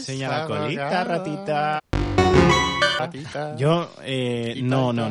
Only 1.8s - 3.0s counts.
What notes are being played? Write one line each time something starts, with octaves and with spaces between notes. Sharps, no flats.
G1
F#2 F#4
D2 C#3 F3
B5 C#6 B6
D5 F#6 G6